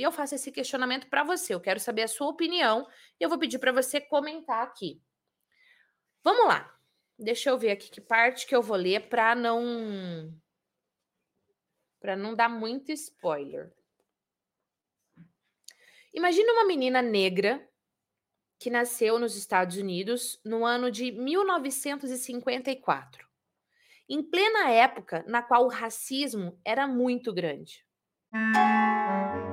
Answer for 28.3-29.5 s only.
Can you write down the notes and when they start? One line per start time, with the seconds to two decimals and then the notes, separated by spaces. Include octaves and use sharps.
28.34 A3
28.54 F#4 G#4 C6
29.07 G3
29.31 F#2